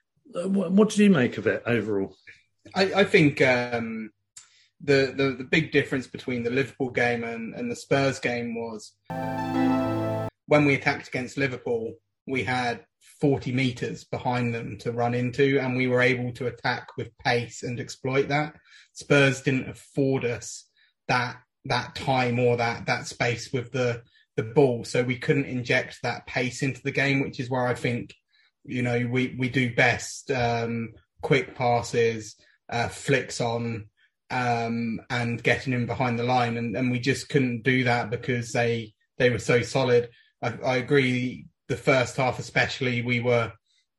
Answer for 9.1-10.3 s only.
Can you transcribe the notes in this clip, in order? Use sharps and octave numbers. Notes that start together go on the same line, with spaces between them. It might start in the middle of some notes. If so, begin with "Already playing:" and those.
Already playing: A2 E3 C4 E5 G5 A5
A2 G5
A5
E3 C4 E5
E5
A2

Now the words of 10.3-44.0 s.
when we attacked against Liverpool, we had 40 meters behind them to run into, and we were able to attack with pace and exploit that. Spurs didn't afford us that that time or that that space with the the ball, so we couldn't inject that pace into the game, which is where I think you know we we do best. Um, quick passes, uh, flicks on um, and getting him behind the line, and, and we just couldn't do that because they they were so solid. I, I agree. The first half, especially, we were